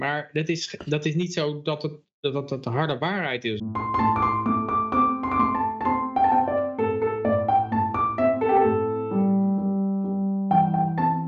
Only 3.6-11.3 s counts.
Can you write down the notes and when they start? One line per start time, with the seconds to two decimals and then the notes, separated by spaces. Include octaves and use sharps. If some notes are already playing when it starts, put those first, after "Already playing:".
Already playing: A2
3.75 C6
3.94 C6
3.99 A2 A5
4.16 D6
4.22 C6
4.46 A3 D6
4.69 D6
4.92 C4 D6
5.23 C6
5.31 D6
5.39 A3 C6
5.55 A5
5.81 A5
5.85 C4 C6
6.16 G5
6.24 A5
6.32 C4 G5
6.48 D5
6.78 A2 A4
7.02 A4
7.25 A2 D5
7.48 G5
7.71 A2 A5
7.94 D6
8.18 C4 E5
8.41 A4
8.49 G4
8.56 A4
8.64 A2
9.11 G3
9.58 G3
10.04 G3
10.51 E3 G5
10.74 G5
10.98 C4 A5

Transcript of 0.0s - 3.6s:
Maar dat is, dat is niet zo dat het, dat het de harde waarheid is